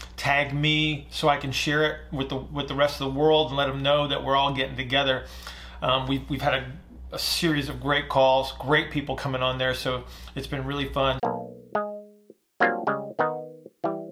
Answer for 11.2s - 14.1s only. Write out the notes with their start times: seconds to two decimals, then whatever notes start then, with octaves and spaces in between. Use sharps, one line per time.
11.23 B1 A#3
11.75 G#3
12.60 F#3 G3 A#3 C4 D4 F4
12.87 C#3 G3 G#3
13.19 D#3 B3 D#4
13.84 E3 G3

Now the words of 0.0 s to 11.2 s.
Tag me so I can share it with the with the rest of the world and let them know that we're all getting together. Um, we've we've had a, a series of great calls, great people coming on there, so it's been really fun.